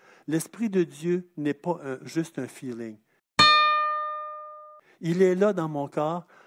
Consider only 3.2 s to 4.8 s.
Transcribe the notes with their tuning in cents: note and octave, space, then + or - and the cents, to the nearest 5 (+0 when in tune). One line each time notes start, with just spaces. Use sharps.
D#5 -45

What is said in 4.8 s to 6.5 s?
Il est là dans mon corps.